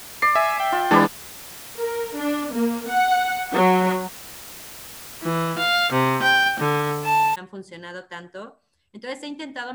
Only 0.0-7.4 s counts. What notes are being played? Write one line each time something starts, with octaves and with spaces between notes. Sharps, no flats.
D5 C7
E5 G#5
G5
F4
E3 G#3 D4 B4 D5 A5
A#4
D4
A#3
F#5
F#3
E3
F5
C3
G5
D3
A5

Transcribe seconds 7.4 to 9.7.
han funcionado tanto. Entonces he intentado